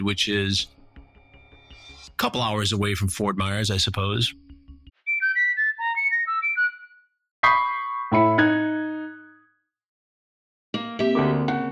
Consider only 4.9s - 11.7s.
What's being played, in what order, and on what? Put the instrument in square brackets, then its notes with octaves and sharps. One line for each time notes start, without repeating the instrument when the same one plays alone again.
[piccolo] D7
G6
B6
A6
A#5
C#7
A#6
E6
D7
F#6
[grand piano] B5 C#6 D#6 G6 B6 C7
A2 E4 B5 C#7
D#4 F#6 G#6
[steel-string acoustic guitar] A#3
[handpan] A#3 C4 [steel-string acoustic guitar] G4 E5
[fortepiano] D2 D3 D6 [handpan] A#4
[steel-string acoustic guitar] C#3 [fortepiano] F#5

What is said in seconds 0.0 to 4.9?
which is a couple hours away from Fort Myers, I suppose,